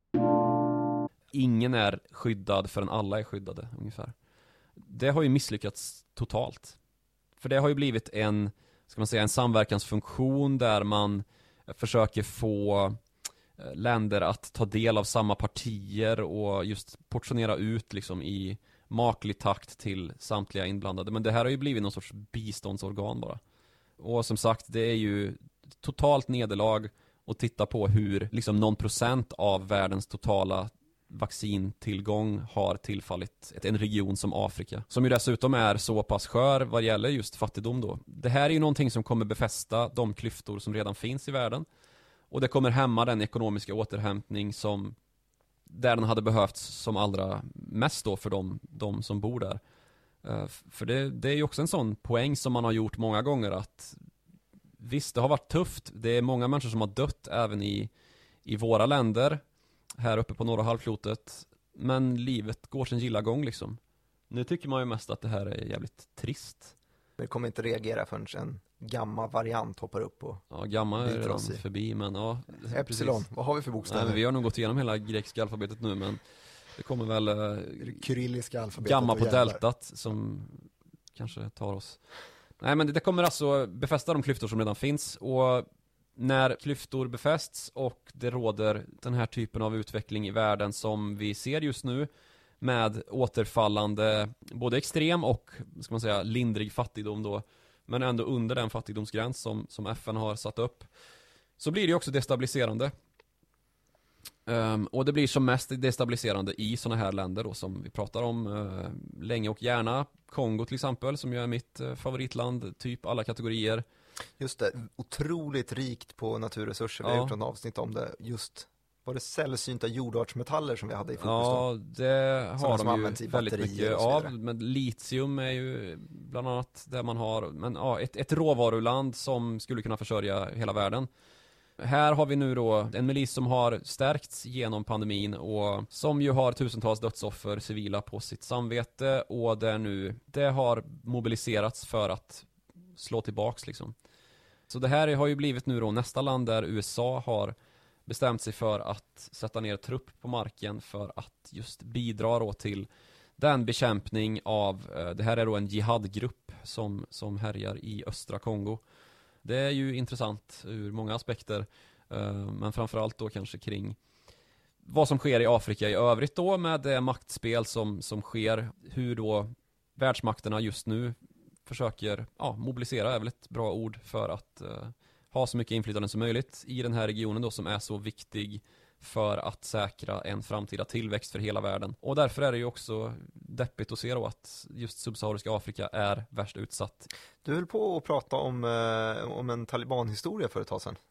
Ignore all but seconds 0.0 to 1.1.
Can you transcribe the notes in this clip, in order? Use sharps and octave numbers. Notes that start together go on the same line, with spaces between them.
B2 A3 D4 F4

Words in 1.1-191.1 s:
ingen är skyddad förrän alla är skyddade ungefär. Det har ju misslyckats totalt. För det har ju blivit en ska man säga, en samverkansfunktion där man försöker få eh, länder att ta del av samma partier och just portionera ut liksom i maklig takt till samtliga inblandade. Men det här har ju blivit någon sorts biståndsorgan bara. Och som sagt, det är ju totalt nederlag och titta på hur liksom någon procent av världens totala vaccintillgång har tillfallit en region som Afrika. Som ju dessutom är så pass skör vad gäller just fattigdom då. Det här är ju någonting som kommer befästa de klyftor som redan finns i världen. Och det kommer hämma den ekonomiska återhämtning som där den hade behövts som allra mest då för de, de som bor där. Eh, för det, det är ju också en sån poäng som man har gjort många gånger att Visst, det har varit tufft. Det är många människor som har dött även i, i våra länder här uppe på norra halvklotet. Men livet går sin gilla gång liksom. Nu tycker man ju mest att det här är jävligt trist. Vi kommer inte reagera förrän en gamma variant hoppar upp och Ja, gamma är redan förbi men ja Epsilon, precis. vad har vi för bokstäver? Nej, vi har nog gått igenom hela grekiska alfabetet nu men Det kommer väl eh, Kyrilliska alfabetet Gamma på deltat som kanske tar oss Nej men det kommer alltså befästa de klyftor som redan finns och när klyftor befästs och det råder den här typen av utveckling i världen som vi ser just nu med återfallande, både extrem och, ska man säga, lindrig fattigdom då men ändå under den fattigdomsgräns som, som FN har satt upp så blir det också destabiliserande Um, och det blir som mest destabiliserande i sådana här länder då som vi pratar om uh, länge och gärna. Kongo till exempel som ju är mitt uh, favoritland, typ alla kategorier. Just det, otroligt rikt på naturresurser. Vi har gjort en avsnitt om det. Just var det sällsynta jordartsmetaller som vi hade i fokus Ja, det har de ju väldigt mycket av. Men litium är ju bland annat det man har. Men ja, ett, ett råvaruland som skulle kunna försörja hela världen. Här har vi nu då en milis som har stärkts genom pandemin och som ju har tusentals dödsoffer civila på sitt samvete och där nu det har mobiliserats för att slå tillbaks liksom. Så det här har ju blivit nu då nästa land där USA har bestämt sig för att sätta ner trupp på marken för att just bidra då till den bekämpning av, eh, det här är då en jihadgrupp som, som härjar i östra Kongo. Det är ju intressant ur många aspekter eh, Men framförallt då kanske kring vad som sker i Afrika i övrigt då med det maktspel som, som sker Hur då världsmakterna just nu försöker, ja, mobilisera är väl ett bra ord för att uh, ha så mycket inflytande som möjligt i den här regionen då som är så viktig för att säkra en framtida tillväxt för hela världen. Och därför är det ju också deppigt att se då att just subsahariska Afrika är värst utsatt. Du höll på att prata om, eh, om en talibanhistoria för ett tag sedan.